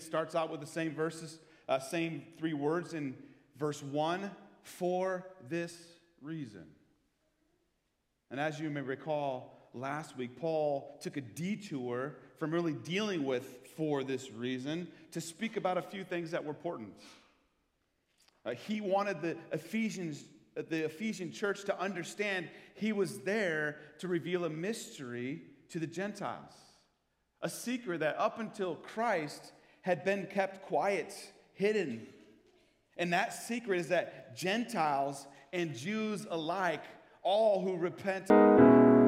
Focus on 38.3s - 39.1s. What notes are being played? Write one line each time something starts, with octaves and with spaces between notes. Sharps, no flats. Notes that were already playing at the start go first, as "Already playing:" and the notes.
Already playing: G#3 B3 D#4 A#4
B2 G#3 C#4 E4